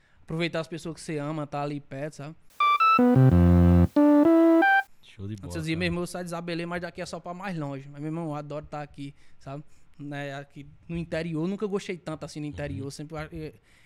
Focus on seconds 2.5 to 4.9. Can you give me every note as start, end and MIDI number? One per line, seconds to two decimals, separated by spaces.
2.60 2.76 86
2.80 2.97 88
2.99 3.14 59
3.16 3.29 48
3.31 3.84 41
3.96 4.23 62
4.25 4.61 64
4.62 4.80 79